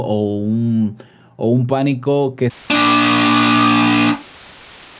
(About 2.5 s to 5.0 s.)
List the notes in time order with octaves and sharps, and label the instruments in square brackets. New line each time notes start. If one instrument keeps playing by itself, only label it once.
[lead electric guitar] A#2 D4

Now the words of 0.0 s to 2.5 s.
o un, o un pánico que